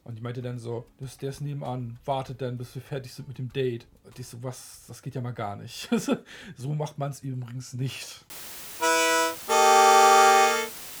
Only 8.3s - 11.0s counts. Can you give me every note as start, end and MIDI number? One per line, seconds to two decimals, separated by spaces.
8.82 9.28 64
8.82 9.28 71
9.50 10.63 58
9.50 10.48 67
9.50 10.63 69
9.50 10.63 75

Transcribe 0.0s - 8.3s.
Und die meinte dann so, das, der ist nebenan, wartet dann, bis wir fertig sind mit dem Date. Und ich so, was, das geht ja mal gar nicht. so macht man es übrigens nicht.